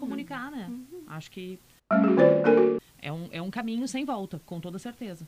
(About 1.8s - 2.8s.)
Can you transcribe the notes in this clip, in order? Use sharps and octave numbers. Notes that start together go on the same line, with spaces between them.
G3 A3 C#4
F#4 G#4
D#3 C4 F4 C5 D5
A#3 D4 A4 A#4 G#5
F#4